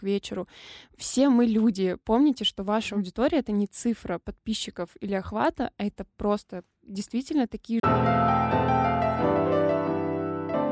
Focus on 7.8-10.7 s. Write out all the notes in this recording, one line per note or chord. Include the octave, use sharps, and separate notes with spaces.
E2 B2 A3 C4 E6
F5
G5
E2 B2 A3 C4 A5
G5
F5
E5
G2 E3 B3 D5
E5
C5
D5
E5
G2 E3 B3
E5
D3 A3 C4 D5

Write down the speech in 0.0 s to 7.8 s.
вечеру. Все мы люди. Помните, что ваша аудитория— это не цифра подписчиков или охвата, а это просто действительно такие